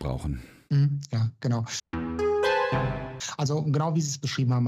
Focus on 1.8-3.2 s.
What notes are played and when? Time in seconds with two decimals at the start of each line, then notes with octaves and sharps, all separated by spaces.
1.93 E2
2.19 G#4
2.43 B4 C5 G#5 A5 B5
2.72 G1 C3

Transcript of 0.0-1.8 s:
brauchen. Mhm, ja, genau.